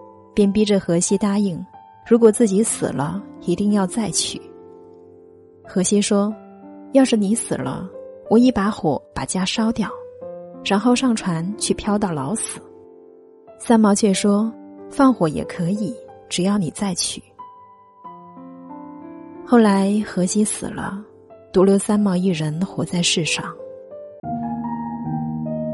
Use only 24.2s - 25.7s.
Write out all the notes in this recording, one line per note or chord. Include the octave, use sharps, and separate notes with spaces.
D#2 D#3 A#3 F5
G#5
A#5
G#5
D#2 D#3 A#3 G5
D#5